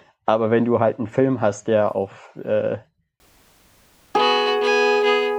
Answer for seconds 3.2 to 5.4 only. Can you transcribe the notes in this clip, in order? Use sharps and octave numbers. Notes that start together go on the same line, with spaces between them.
B3 F#4 G#4
B3 G#5
B3 G#4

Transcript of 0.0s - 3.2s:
Aber wenn du halt einen Film hast, der auf, äh,